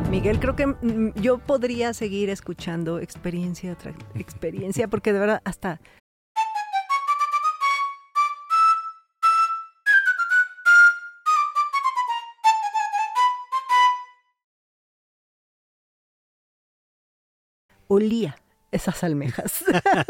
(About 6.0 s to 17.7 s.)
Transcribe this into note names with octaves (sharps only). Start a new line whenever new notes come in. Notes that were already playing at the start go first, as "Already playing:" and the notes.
A5
G#5
G5
C#6
D6
D6
D6
D#6
C#6
D6
E6
E6
G#6
G6
F#6
F6
F#6
F6
D#6
D6
D6
C#6
C6
B5
A#5
A5
G#5
A5
G#5
G#5
A5
B5
C6
B5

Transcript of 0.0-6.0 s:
Miguel, creo que mm, yo podría seguir escuchando experiencia tras experiencia porque de verdad hasta